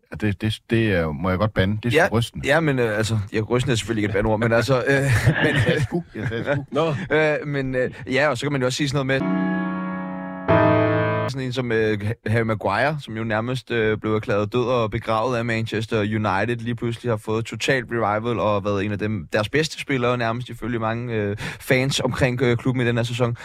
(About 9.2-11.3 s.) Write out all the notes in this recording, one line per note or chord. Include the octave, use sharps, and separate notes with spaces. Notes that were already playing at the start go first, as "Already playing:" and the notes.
Already playing: D#3 F#3 C#4 E4
A2 E3 A3 D#4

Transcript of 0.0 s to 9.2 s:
det, det, det må jeg godt bande. Det er Ja, ja, rystende. ja, men øh, altså, jeg rystende er selvfølgelig ikke et bandord, men altså, øh, men, sgu. Nå, øh, men øh, ja, og så kan man jo også sige sådan noget med